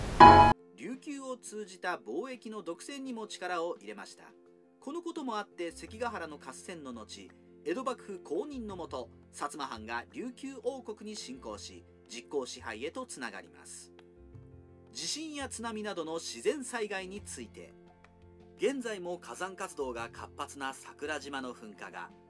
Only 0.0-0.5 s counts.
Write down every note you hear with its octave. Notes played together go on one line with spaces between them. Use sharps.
F#1 G#5 B5